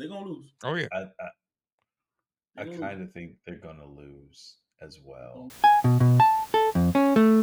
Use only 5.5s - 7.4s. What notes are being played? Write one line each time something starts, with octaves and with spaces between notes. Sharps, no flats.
G#5
B2
B2
A5
A4
F2
C#4
A3